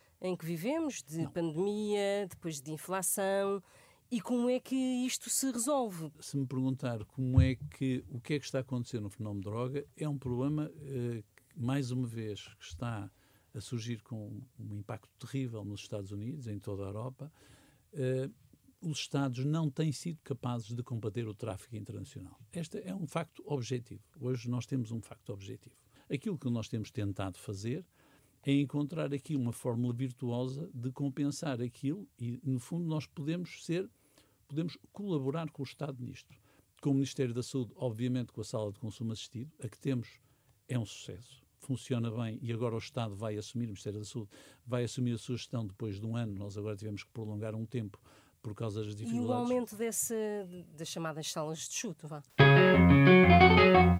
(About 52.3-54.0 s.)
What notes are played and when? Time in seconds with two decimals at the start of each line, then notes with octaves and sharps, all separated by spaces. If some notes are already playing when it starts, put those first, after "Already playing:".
52.40 C#3 G#4
52.56 F#3
52.74 F2
52.90 C#3
53.07 F#3
53.23 F2
53.30 F4
53.41 F2 F#4
53.50 A4
53.57 F#3 G#4
53.74 F2 F#4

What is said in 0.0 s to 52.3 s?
em que vivemos, de Não. pandemia, depois de inflação. E como é que isto se resolve? Se me perguntar como é que o que é que está a acontecer no fenómeno de droga, é um problema uh, mais uma vez, que está a surgir com um impacto terrível nos Estados Unidos, em toda a Europa, uh, os Estados não têm sido capazes de combater o tráfico internacional. Este é um facto objetivo. Hoje nós temos um facto objetivo. Aquilo que nós temos tentado fazer é encontrar aqui uma fórmula virtuosa de compensar aquilo e, no fundo, nós podemos ser, podemos colaborar com o Estado nisto. Com o Ministério da Saúde, obviamente, com a sala de consumo assistido, a que temos é um sucesso funciona bem e agora o Estado vai assumir, o Ministério da Saúde vai assumir a sua gestão depois de um ano, nós agora tivemos que prolongar um tempo por causa das dificuldades. E o aumento desse, das chamadas salas de chuto, vá?